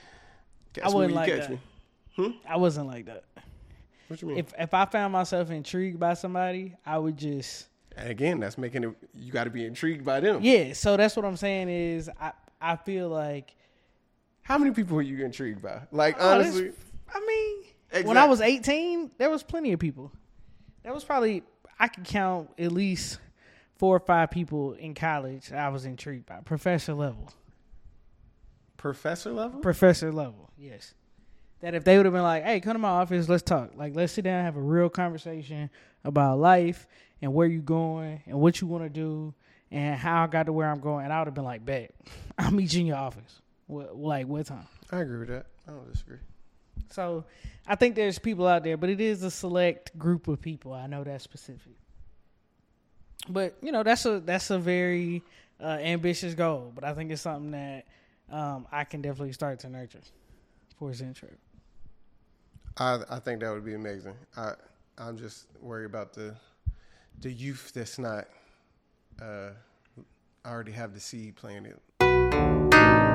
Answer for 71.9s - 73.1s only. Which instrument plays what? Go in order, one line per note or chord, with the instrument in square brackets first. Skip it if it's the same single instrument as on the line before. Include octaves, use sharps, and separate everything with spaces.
[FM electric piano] B1 F#4 [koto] B4
[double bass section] D#2 [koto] D3
[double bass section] A1 C3 [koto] D4 D#4 A#4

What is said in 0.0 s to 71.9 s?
Catch I wouldn't like catch that. me. Hmm? I wasn't like that. What you mean? If if I found myself intrigued by somebody, I would just and again, that's making it. You got to be intrigued by them. yeah. So that's what I'm saying is I I feel like How many people were you intrigued by? Like Oh, honestly, I mean, when I was 18, there was plenty of people. There was probably I could count at least four or five people in college I was intrigued by. Professor level. professor level. Professor level, yes. That if they would have been like, "Hey, come to my office, let's talk. Like, let's sit down have a real conversation about life and where you going and what you want to do and how I got to where I'm going," and I would have been like, "Bet, I'll meet you in your office. What, like, what time?" I agree with that. I don't disagree. So I think there's people out there, but it is a select group of people. I know that's specific. But you know, that's a that's a very uh, ambitious goal. But I think it's something that um, I can definitely start to nurture for Zen Trap. I I think that would be amazing. I I'm just worried about the the youth that's not uh already have the seed planted.